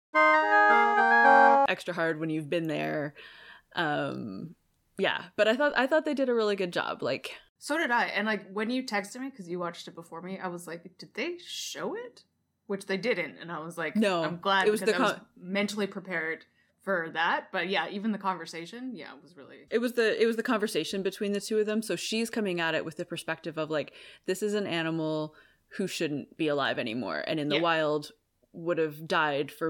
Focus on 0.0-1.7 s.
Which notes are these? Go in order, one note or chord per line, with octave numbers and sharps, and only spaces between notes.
D#4 C6
A#5
G#4
G#5
A#3 F5
A#3 G5
G#5
C#4 G5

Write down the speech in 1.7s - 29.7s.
extra hard when you've been there um yeah but i thought i thought they did a really good job like So did I. And like when you texted me because you watched it before me, I was like, did they show it? Which they didn't, and I was like, No, I'm glad it was because the I was mentally prepared for that. But yeah, even the conversation, yeah, it was really it was the it was the conversation between the two of them so she's coming at it with the perspective of like this is an animal who shouldn't be alive anymore and in the Yeah. wild would have died for